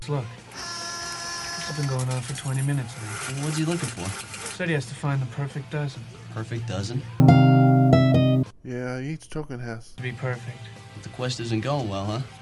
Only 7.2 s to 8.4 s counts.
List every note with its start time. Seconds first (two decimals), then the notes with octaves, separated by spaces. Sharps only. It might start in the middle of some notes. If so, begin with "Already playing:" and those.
Already playing: C3 D#3 G3
7.28 F5
7.93 E5
8.14 D#5